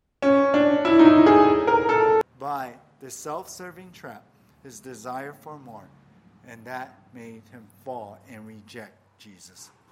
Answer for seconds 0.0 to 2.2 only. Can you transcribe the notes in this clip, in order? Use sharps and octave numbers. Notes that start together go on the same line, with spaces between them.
C#4
D4
E4
D#4
E4
G#4
A#4
A4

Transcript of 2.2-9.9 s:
By the self serving trap, his desire for more. And that made him fall and reject Jesus